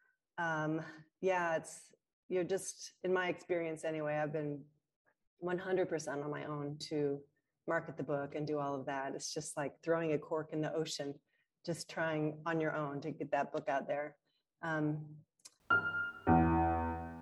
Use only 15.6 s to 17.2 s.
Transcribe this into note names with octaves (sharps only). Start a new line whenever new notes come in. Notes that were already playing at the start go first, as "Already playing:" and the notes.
F6
E2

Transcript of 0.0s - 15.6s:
um, yeah, it's you're just in my experience anyway. I've been 100% on my own to market the book and do all of that. It's just like throwing a cork in the ocean, just trying on your own to get that book out there. Um,